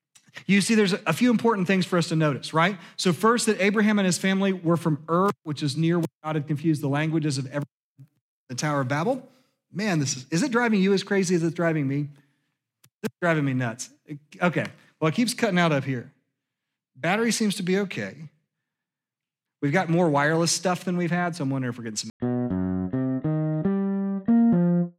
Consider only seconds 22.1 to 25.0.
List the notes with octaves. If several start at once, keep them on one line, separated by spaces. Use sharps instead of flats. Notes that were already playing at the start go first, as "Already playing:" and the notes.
B2
F#2
C3
D#3
G3
A#3
F3